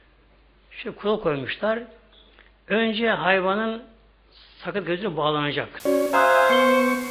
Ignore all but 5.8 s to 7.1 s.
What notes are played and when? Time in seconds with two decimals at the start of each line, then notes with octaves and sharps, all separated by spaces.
5.85 C#4 F#4 C#5 D5
6.13 C5 E5 F5 G#5 A#5 D#6 F#6
6.50 B3 C#6 C7 G7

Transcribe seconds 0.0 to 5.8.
İşte kural koymuşlar. Önce hayvanın sakat gözü bağlanacak.